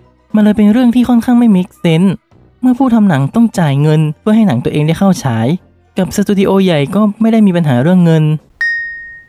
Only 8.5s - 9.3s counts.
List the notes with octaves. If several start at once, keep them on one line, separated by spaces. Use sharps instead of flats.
A#6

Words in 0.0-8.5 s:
มันเลยเป็นเรื่องที่ค่อนข้างไม่ make sense เมื่อผู้ทำหนังต้องจ่ายเงินเพื่อให้หนังตัวเองได้เข้าฉายกับสตูดิโอใหญ่ก็ไม่ได้มีปัญหาเรื่องเงิน